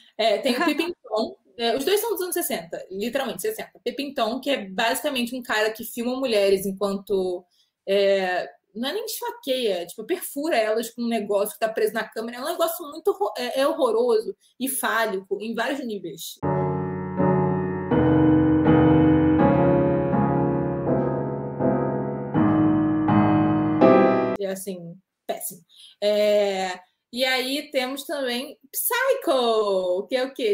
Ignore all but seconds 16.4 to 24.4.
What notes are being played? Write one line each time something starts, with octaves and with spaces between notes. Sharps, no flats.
F#2 D3 F#3
F#2 D3 F#3
F1 D#2 D#3
F1 D#2 D#3
D#2 C#3 F3 G#3 C#4
D#2 C#3 F3 G#3 C#4
C#2 B2 G#3 C4 E4
C#2 B2 G#3 C4 E4
A#1 G#2 D#3
A#1 G#2 D#3
B2 G3 C4 E4 G4